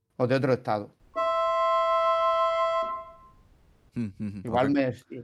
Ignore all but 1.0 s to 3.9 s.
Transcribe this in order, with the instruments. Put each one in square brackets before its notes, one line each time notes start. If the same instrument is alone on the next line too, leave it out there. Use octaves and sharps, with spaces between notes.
[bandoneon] E5 [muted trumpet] C6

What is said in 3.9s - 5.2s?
Mm, mm, mm, Igual me,